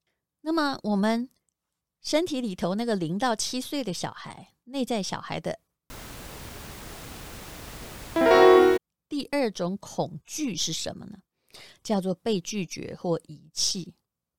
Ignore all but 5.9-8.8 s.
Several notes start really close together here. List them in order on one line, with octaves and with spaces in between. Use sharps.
E4 C4 A#4 F#4